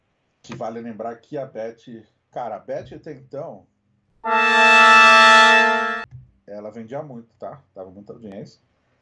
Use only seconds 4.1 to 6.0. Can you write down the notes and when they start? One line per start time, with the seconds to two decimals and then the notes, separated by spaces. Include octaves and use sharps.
4.27 A3 A#3 E5 A5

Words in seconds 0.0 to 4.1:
Que vale lembrar que a Beth. Cara, a Beth até então,